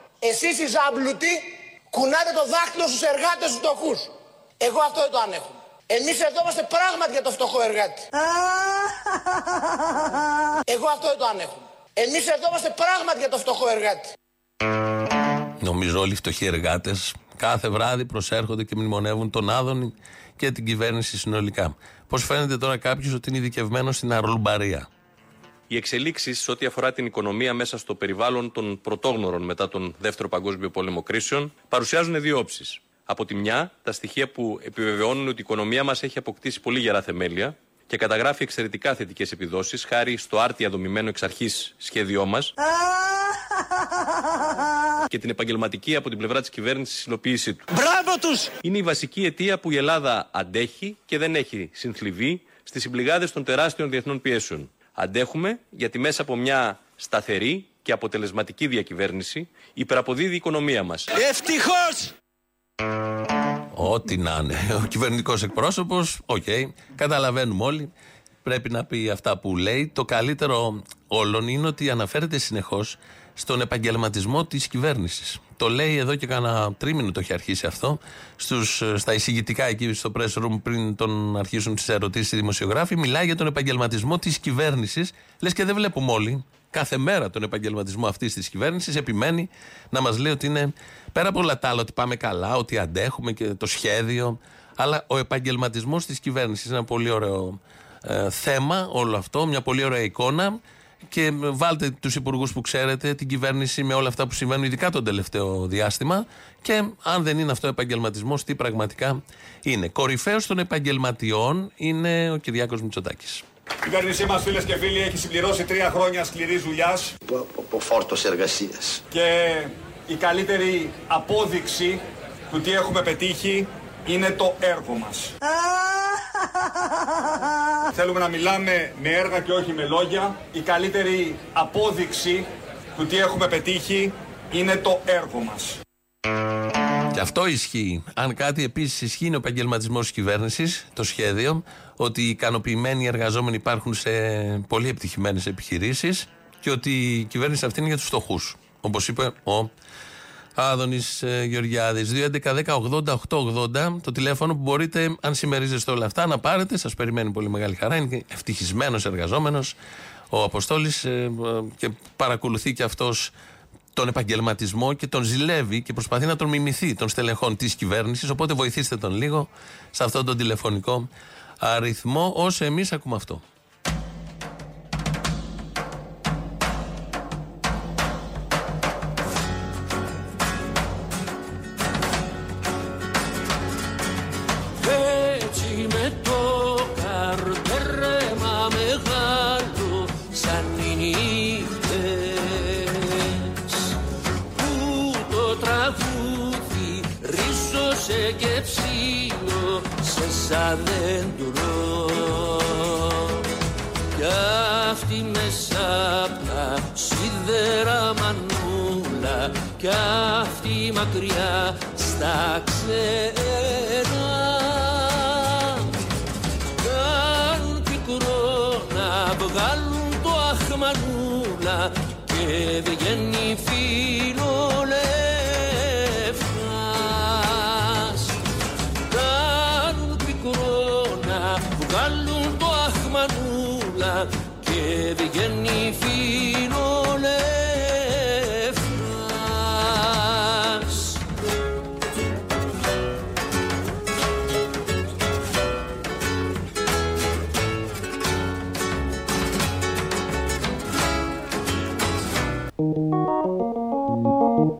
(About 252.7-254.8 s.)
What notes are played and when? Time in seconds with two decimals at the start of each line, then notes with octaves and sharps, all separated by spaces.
252.79 D#3
252.96 D#3
253.12 F#4
253.28 D#4
253.44 F#3
253.60 A#3
253.76 A#3
253.92 C#4
254.08 A#2
254.25 C#4
254.41 A#3
254.58 D#3